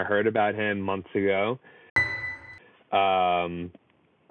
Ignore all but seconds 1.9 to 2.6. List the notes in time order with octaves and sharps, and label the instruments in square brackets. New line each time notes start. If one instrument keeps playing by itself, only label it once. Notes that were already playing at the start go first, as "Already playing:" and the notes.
[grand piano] B6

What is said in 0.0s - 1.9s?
heard about him months ago.